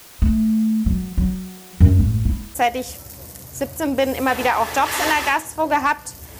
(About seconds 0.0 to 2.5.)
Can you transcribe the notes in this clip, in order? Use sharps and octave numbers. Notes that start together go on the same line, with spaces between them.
A3
F#3
F#3
F#2
A1
E4